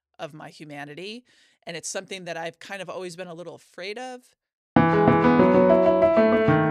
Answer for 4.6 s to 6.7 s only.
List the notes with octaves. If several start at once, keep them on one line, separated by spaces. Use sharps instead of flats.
E3
G#3
E3
B3
F#3
F#3
E4
E4
E4
A3
A3
D#3